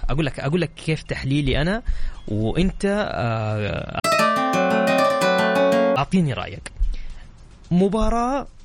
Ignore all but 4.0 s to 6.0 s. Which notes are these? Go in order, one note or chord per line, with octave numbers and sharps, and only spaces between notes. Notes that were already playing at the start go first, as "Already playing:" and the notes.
E5
D#5
A3 D5
C4
F#3
A3
C4 D#5
D5
C4
D5
F#3 B4
A3
C#4
A#3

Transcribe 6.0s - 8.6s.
أعطيني رأيك. مباراة